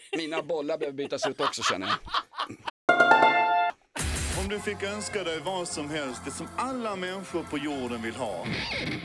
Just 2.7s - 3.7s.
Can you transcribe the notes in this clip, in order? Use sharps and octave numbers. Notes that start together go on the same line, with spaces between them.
F5
F5
A5
F5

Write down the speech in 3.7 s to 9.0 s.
Om du fick önska dig vad som helst, det som alla människor på jorden vill ha.